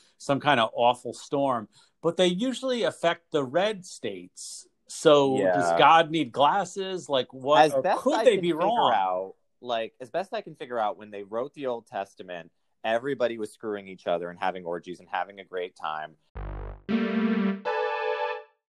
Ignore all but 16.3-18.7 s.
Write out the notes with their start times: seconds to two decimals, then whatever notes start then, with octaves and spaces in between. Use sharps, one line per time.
16.35 G1
16.89 G3 A3 A#3
17.65 A4 B4 D5 G#5 A5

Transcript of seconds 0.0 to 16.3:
some kind of awful storm. But they usually affect the red states. So yeah. does God need glasses? Like what? could I they be wrong? Out, like as best I can figure out, when they wrote the Old Testament, everybody was screwing each other and having orgies and having a great time